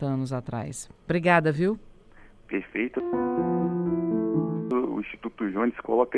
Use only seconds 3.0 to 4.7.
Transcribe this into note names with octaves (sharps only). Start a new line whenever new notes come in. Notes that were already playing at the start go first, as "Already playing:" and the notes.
Already playing: F4
B3
F3
F3
E4
A3
E3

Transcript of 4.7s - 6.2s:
O Instituto Jones coloca